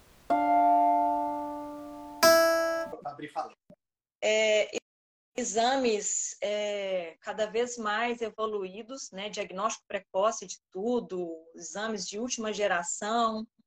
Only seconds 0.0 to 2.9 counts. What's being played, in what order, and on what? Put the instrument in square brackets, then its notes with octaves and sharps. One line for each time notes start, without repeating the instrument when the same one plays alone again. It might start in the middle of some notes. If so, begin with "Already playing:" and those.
[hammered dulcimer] D4 F5
[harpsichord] E4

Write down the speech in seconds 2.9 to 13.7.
para abrir falência. É, exames é, cada vez mais evoluídos, né? diagnóstico precoce de tudo, exames de última geração,